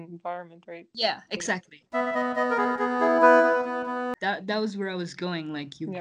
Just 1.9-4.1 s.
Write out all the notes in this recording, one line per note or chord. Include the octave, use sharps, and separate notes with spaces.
B3 E5
E5
B3 D#5
B3 D#5
A#4
B3 G#4
B3 G#4
E4 G#4
B3 B4
B3
B3
B3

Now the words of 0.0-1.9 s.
environment, right? Yeah, exactly.